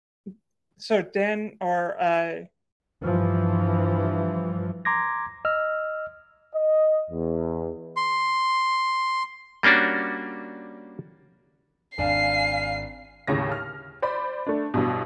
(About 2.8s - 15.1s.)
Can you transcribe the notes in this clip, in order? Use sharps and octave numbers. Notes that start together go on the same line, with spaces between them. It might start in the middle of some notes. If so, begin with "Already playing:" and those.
G2 E3 F3
A#5 C6 D6 G#6 A#6
D#5 E6 F6
D#5
E2
C6
G3 A#3 C#4 D4 F#4
G#1 D4 F5 G#5 C7
D#2 A2 C#3 C#5 A#6
F6
C5 D5 B5
A3 D4
A1 G2 B2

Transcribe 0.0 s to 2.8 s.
so Dan or uh,